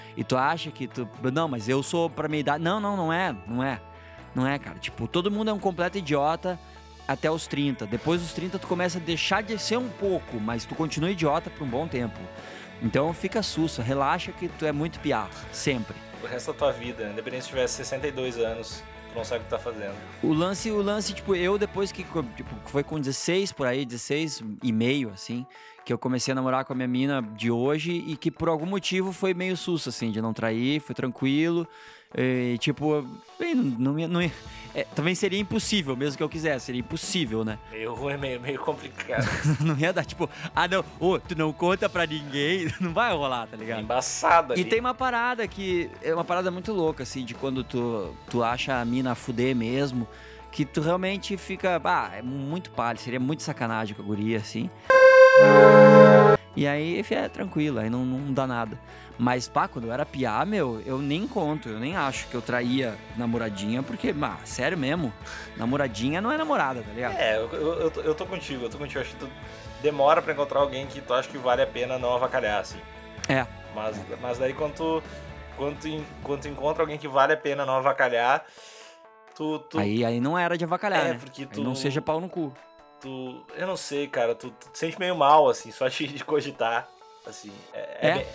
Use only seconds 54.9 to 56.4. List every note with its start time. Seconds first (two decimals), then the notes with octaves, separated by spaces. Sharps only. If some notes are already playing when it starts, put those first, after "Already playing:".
Already playing: C5
55.37 D3 G#3